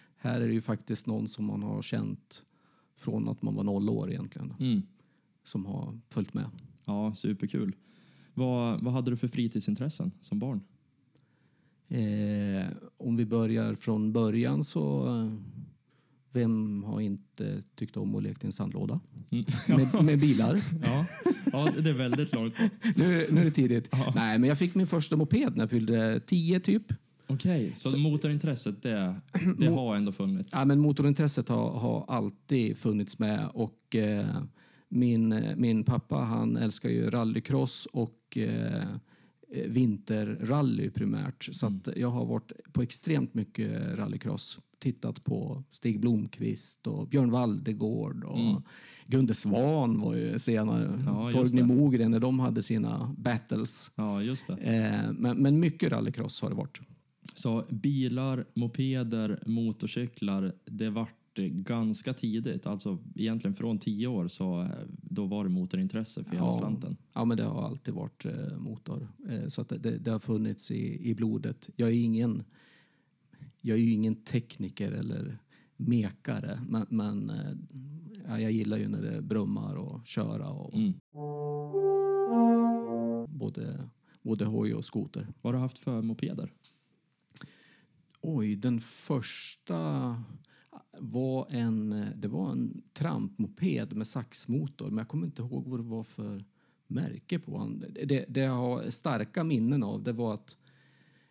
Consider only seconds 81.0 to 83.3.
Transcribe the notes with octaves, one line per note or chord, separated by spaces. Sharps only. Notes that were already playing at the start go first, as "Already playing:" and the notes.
D3
G4
A#3
A#2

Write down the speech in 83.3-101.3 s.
både, både hoj och skoter. Vad har du haft för mopeder? Oj, den första var en, det var en trampmoped med saxmotor, men jag kommer inte ihåg vad det var för märke på den. Det, det jag har starka minnen av det var att